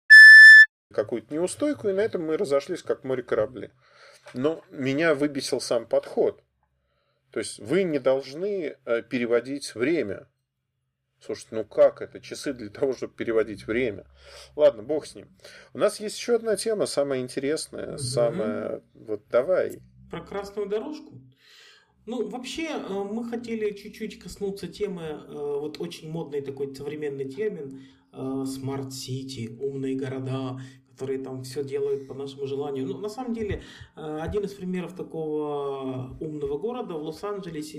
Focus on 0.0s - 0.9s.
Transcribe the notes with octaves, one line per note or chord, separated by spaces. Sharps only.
A6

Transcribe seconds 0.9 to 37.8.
какую-то неустойку, и на этом мы разошлись как море корабли. Но меня выбесил сам подход. То есть вы не должны э, переводить время. Слушайте, ну как это? Часы для того, чтобы переводить время. Ладно, бог с ним. У нас есть еще одна тема, самая интересная, mm-hmm. самая... Вот давай. Про красную дорожку? Ну, вообще, э, мы хотели чуть-чуть коснуться темы, э, вот очень модный такой современный термин, э, City, умные города, которые там все делают по нашему желанию. Ну, на самом деле, один из примеров такого умного города в Лос-Анджелесе